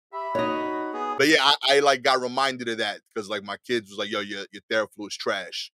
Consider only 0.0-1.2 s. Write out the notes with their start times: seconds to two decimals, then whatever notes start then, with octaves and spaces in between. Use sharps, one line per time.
0.13 G4 E5 B5
0.35 D#4 F#4 C#5 D#5
0.93 B3 G#4